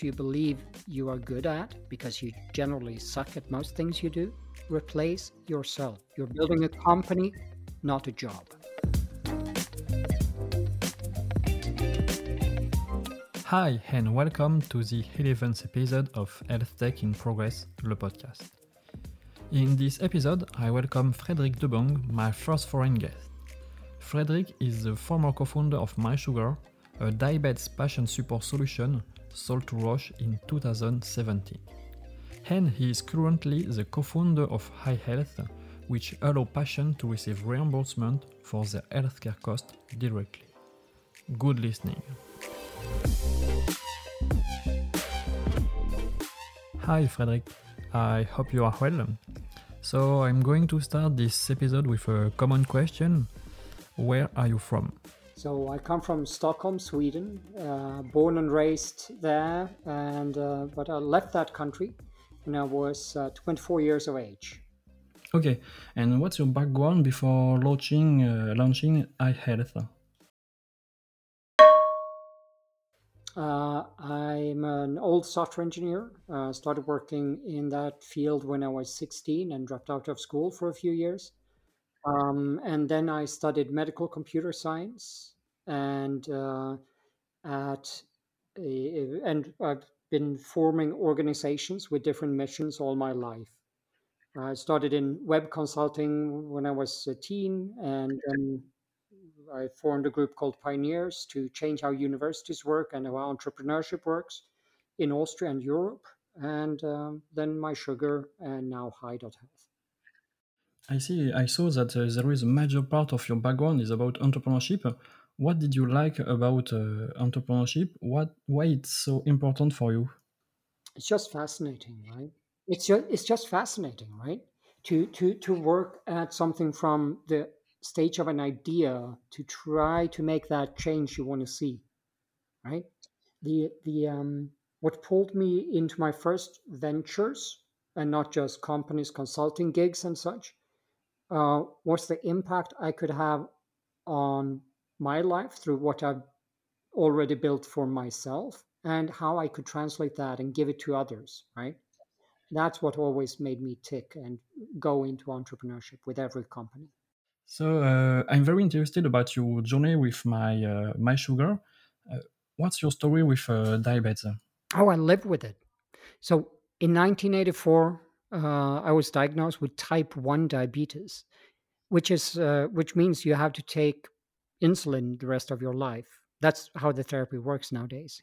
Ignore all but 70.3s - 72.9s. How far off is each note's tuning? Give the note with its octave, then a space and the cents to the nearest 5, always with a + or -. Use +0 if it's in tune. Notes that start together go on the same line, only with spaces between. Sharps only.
D#5 +0 C#6 +0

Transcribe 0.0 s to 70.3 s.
you believe you are good at because you generally suck at most things you do. Replace yourself. You're building a company, not a job. Hi, and welcome to the 11th episode of Health Tech in Progress, the podcast. In this episode, I welcome Fredrik Debong, my first foreign guest. Fredrik is the former co founder of MySugr, a diabetes patient support solution sold to Roche in 2017. And he is currently the co founder of High Health, which allow patients to receive reimbursement for their healthcare costs directly. Good listening. Hi, Frederick. I hope you are well. So, I'm going to start this episode with a common question Where are you from? So, I come from Stockholm, Sweden, uh, born and raised there, and uh, but I left that country when I was uh, 24 years of age. Okay, and what's your background before launching uh, launching iHealth?